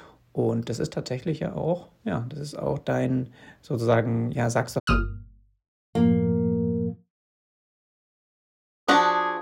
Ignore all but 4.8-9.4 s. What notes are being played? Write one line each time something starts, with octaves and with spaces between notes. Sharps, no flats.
G1 A#2 D#6 F6
F#2 A2 F3 A#3
F3 D4 F#4 G#4